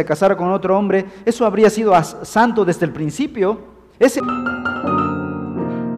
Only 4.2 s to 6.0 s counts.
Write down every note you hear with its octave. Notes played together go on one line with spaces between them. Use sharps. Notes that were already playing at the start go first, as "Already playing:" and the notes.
Already playing: E2 B2 G3 D#6
E6
F6
F6
E6
F#2 D3 F#3 A#3 D4 D#6
E6
C3 F3 A#3 D#4